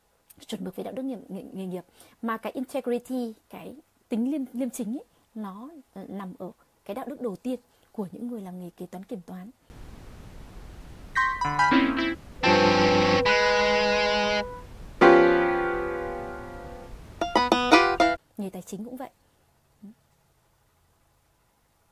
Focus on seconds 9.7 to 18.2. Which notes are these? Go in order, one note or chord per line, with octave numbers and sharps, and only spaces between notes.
C6 C#6 G6 A#6 B6
D3 B5
G#5 B5 F6 G6 B6
A#3 C4 C#4 D#4 E4
C4 E4
G2 F3 C4 C#4 B4 A5
G#3 B5 F#6
F3 B3 C#4 F4 G4
F5
B3 B5
B3
F4 G4 B4 F5 F#5
E3 F5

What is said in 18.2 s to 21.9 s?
nghề tài chính cũng vậy.